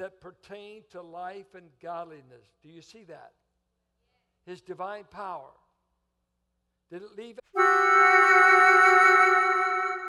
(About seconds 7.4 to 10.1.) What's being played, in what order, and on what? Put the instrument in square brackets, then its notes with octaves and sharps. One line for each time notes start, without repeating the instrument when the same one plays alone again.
[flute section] F#4 G4 F#5 E6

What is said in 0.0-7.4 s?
that pertain to life and godliness. Do you see that? His divine power. Did it leave